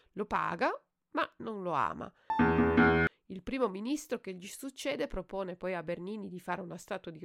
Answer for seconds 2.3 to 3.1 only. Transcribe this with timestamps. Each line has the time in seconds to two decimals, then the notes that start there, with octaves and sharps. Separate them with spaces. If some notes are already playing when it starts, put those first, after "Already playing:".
Already playing: A5
2.39 E2
2.58 E2
2.77 E2